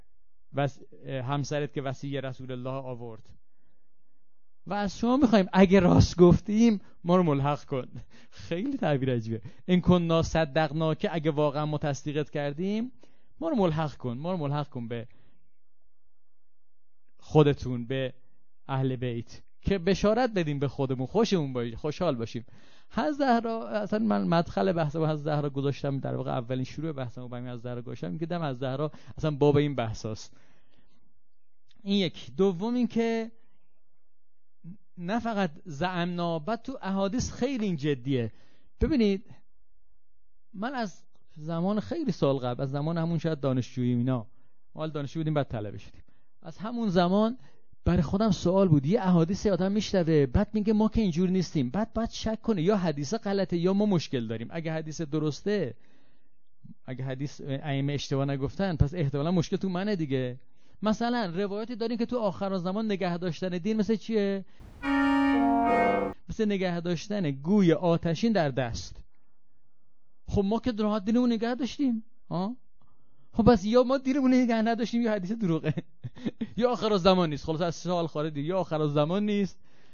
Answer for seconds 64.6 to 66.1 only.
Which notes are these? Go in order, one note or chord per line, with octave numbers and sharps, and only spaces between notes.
C#4 D#4 A#4 D5
A#3
D2 G2 D#4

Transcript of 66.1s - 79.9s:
مثل نگه داشتن گوی آتشین در دست. خب ما که راحت دینمون نگه داشتیم ها؟ خب بس یا ما دیرمون نگه نداشتیم یا حدیث دروغه. یا آخر زمان نیست. خلاص از سوال خارج یا آخر زمان نیست